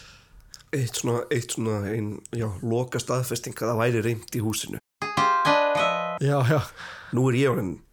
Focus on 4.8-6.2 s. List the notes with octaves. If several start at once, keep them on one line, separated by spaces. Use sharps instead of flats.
G#4
F4 G4 C5
D4 B4 D#5 G#5
F3 D#5 E5